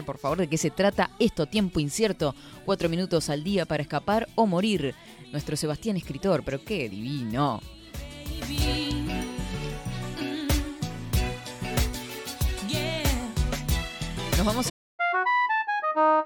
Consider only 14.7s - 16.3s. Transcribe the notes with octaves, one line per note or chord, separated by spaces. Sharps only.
F5
F#4
B5
A5
G#5
D#5
D#4